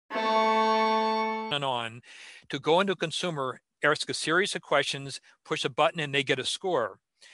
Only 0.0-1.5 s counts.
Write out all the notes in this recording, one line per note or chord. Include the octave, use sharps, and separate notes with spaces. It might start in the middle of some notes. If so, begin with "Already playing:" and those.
A3 C#6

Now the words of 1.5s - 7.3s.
and on to go into a consumer ask a series of questions, push a button, and they get a score.